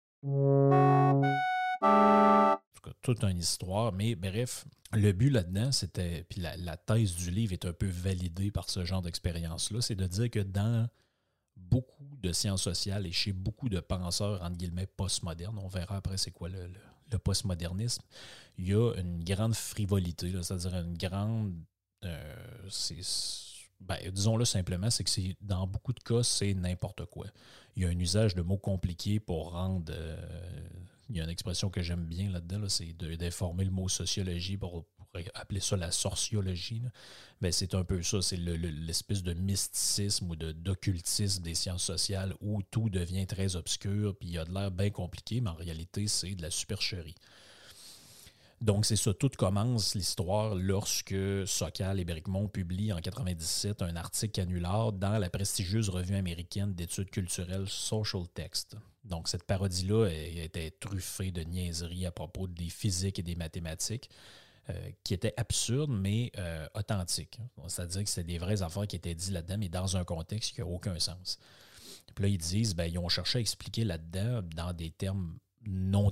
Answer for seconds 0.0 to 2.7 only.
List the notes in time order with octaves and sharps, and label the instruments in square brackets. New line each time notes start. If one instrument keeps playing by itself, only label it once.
[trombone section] C#3
[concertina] F#4
F#5
[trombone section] G#3 [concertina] D4 G4 E5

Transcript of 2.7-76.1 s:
toute une histoire. Mais bref, le but là-dedans, c'était. Puis la, la, thèse du livre est un peu validée par ce genre d'expérience-là. C'est de dire que dans beaucoup de sciences sociales et chez beaucoup de penseurs, entre guillemets, postmodernes, on verra après c'est quoi le, postmodernisme, il y a une grande frivolité, c'est-à-dire une grande... Euh, ben, disons-le simplement, c'est que dans beaucoup de cas, c'est n'importe quoi. Il y a un usage de mots compliqués pour rendre euh, il y a une expression que j'aime bien là-dedans, c'est d'informer le mot sociologie pour, appeler ça la sorciologie. Ben, c'est un peu ça, c'est l'espèce de mysticisme ou d'occultisme des sciences sociales où tout devient très obscur, puis il y a de l'air bien compliqué, mais en réalité, c'est de la supercherie. Donc, c'est ça, tout commence l'histoire lorsque Sokal et Bricmont publient en 97 un article canular dans la prestigieuse revue américaine d'études culturelles Social Text. Donc, cette parodie-là était truffée de niaiseries à propos des physiques et des mathématiques. Euh, qui étaient absurdes, mais euh, authentiques. C'est-à-dire que c'était des vraies affaires qui étaient dites là-dedans, mais dans un contexte qui n'a aucun sens. Puis là, ils disent, ben, ils ont cherché à expliquer là-dedans, dans des termes non